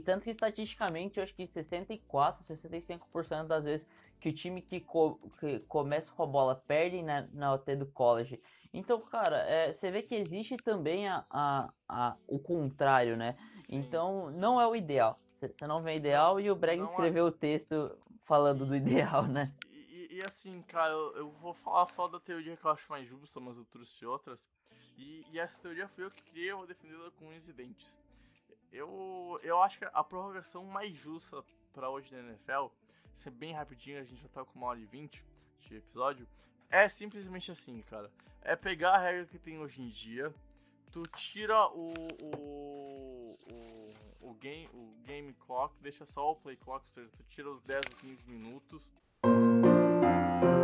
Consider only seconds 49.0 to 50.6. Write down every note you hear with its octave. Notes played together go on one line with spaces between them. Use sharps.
A#2 C5
F3 D4 C5
F2 F5
C3 F3 C4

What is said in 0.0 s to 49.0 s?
tanto que estatisticamente eu acho que 64, 65% das vezes que o time que, co que começa com a bola perde na, na OT do college então, cara, é, você vê que existe também a, a, a o contrário, né? Sim. Então, não é o ideal. Você não vê o ideal e o Breg não escreveu é... o texto falando do ideal, né? E, e assim, cara, eu, eu, vou falar só da teoria que eu acho mais justa, mas eu trouxe outras. E, e essa teoria foi eu que criei, eu vou defendê-la com incidentes. Eu, eu acho que a prorrogação mais justa para hoje na NFL, ser bem rapidinho, a gente já tá com uma hora e vinte de episódio, é simplesmente assim, cara. É pegar a regra que tem hoje em dia, tu tira o, o, o, o, game, o game clock, deixa só o play clock, ou seja, tu tira os 10 ou 15 minutos.